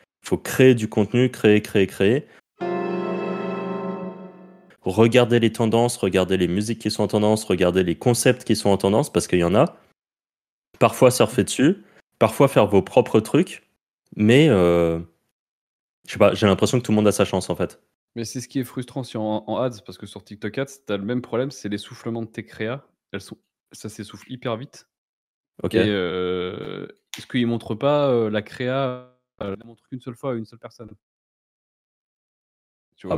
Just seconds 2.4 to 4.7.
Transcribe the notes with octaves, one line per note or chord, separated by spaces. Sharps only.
C3 D#3 F#3 G#3 F4 E5